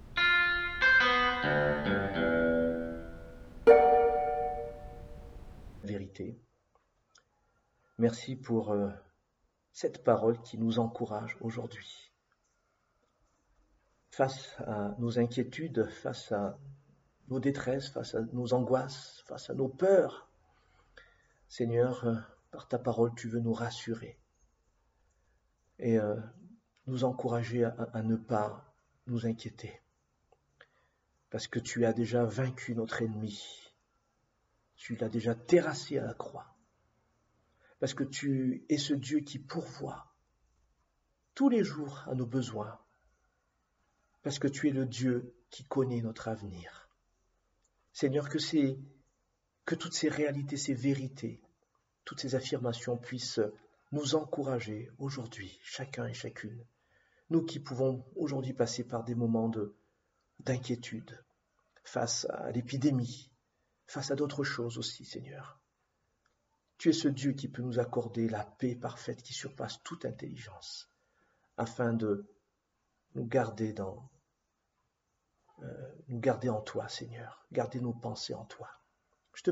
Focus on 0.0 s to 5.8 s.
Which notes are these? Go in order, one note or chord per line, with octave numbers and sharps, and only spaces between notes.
F4
C5
B3
D2
G2
E2
A#4 D5 F#5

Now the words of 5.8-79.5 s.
vérité. Merci pour euh, cette parole qui nous encourage aujourd'hui. Face à nos inquiétudes, face à nos détresses, face à nos angoisses, face à nos peurs, Seigneur, euh, par ta parole, tu veux nous rassurer et euh, nous encourager à, ne pas nous inquiéter. Parce que tu as déjà vaincu notre ennemi. Tu l'as déjà terrassé à la croix. Parce que tu es ce Dieu qui pourvoit tous les jours à nos besoins. Parce que tu es le Dieu qui connaît notre avenir. Seigneur, que c'est, que toutes ces réalités, ces vérités, toutes ces affirmations puissent nous encourager aujourd'hui, chacun et chacune, nous qui pouvons aujourd'hui passer par des moments de, d'inquiétude face à l'épidémie, face à d'autres choses aussi, Seigneur. Tu es ce Dieu qui peut nous accorder la paix parfaite qui surpasse toute intelligence, afin de nous garder dans, euh, nous garder en toi, Seigneur, garder nos pensées en toi. Je te